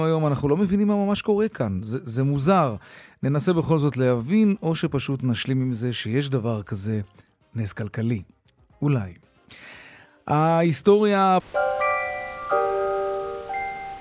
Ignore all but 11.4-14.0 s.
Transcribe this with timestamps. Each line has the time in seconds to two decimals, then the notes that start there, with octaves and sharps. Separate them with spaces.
11.54 C5 D5 F#5 G5 F6
11.80 D6 B6 D7
12.50 G4 A#4 D5 G5 D#6 F6
13.49 G5 C7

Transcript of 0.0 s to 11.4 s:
היום, אנחנו לא מבינים מה ממש קורה כאן, זה, זה מוזר. ננסה בכל זאת להבין, או שפשוט נשלים עם זה שיש דבר כזה נס כלכלי. אולי. ההיסטוריה